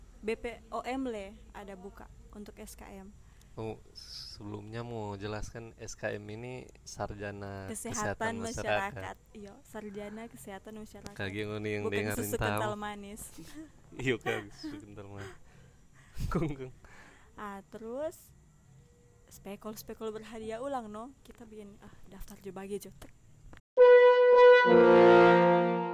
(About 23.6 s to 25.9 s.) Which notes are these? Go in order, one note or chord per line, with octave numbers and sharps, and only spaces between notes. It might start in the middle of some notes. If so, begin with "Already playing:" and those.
B4
B4
F3 A#3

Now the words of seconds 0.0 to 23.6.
BPOM le ada buka untuk SKM Oh, sebelumnya mau jelaskan SKM ini sarjana kesehatan, masyarakat. iya sarjana kesehatan masyarakat Kagi yang bukan dengerin susu kental manis Iya kag susu kental mah. Kung kung. ah terus spekul spekul berhadiah ulang no kita bikin ah daftar jo bagi jo.